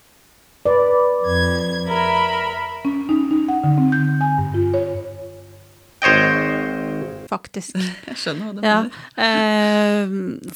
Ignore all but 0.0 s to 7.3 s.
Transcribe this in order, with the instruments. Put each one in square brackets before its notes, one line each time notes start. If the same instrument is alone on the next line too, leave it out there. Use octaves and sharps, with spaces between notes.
[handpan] B4 D5
[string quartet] F2 G#6
A#4 E5 B5
[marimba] C#4
D#4
D#4
F#5
D3
C4
G6
G#5
G2
F4
C#5
[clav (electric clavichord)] G#1 C5 C#5 D#5 G5